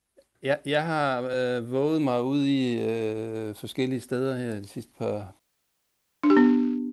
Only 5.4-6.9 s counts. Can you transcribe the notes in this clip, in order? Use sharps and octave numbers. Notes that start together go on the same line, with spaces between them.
D4
G4
B3